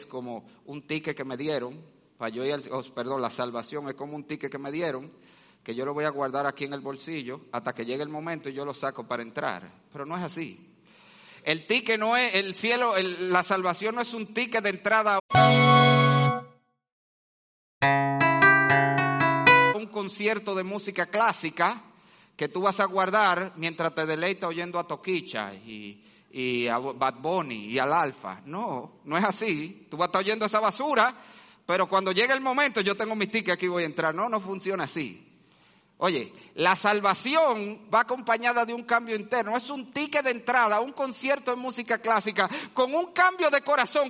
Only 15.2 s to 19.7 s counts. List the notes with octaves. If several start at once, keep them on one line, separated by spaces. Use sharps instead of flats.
C#3 A#3 B4 E5 F#5 C#6
C#3
E4
G4
C#3
F#4
E4
B4